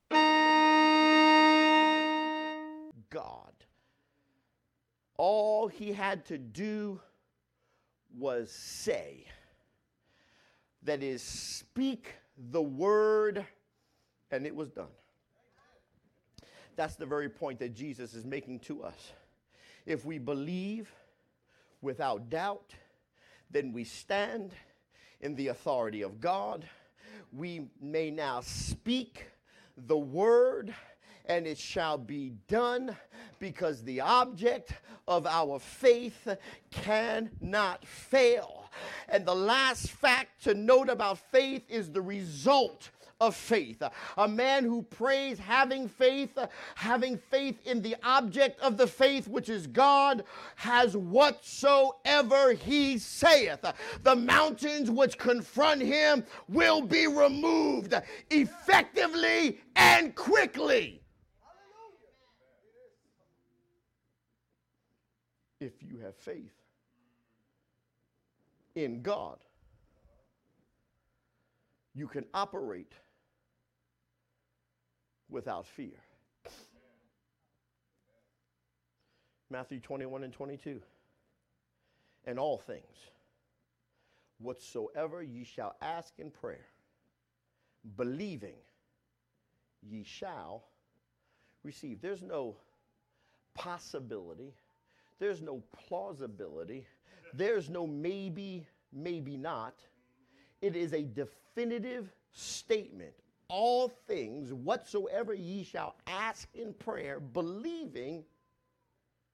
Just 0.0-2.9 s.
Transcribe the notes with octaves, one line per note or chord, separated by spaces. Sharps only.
D#4 A#5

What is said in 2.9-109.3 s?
God. All he had to do was say. That is, speak the word, and it was done. That's the very point that Jesus is making to us. If we believe without doubt, then we stand in the authority of God. We may now speak the word and it shall be done because the object of our faith cannot fail. And the last fact to note about faith is the result of faith. A man who prays having faith, having faith in the object of the faith, which is God, has whatsoever he saith. The mountains which confront him will be removed effectively and quickly. If you have faith in God, you can operate without fear. Matthew 21 and 22. And all things, whatsoever ye shall ask in prayer, believing ye shall receive. There's no possibility there's no plausibility. There's no maybe, maybe not. It is a definitive statement. All things whatsoever ye shall ask in prayer, believing.